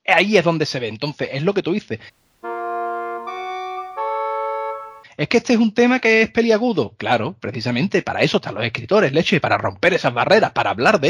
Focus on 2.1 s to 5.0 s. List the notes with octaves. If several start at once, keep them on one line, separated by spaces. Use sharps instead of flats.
A#3 F4
F#4 D6
A4 C#5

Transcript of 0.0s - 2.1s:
Ahí es donde se ve. Entonces, es lo que tú dices.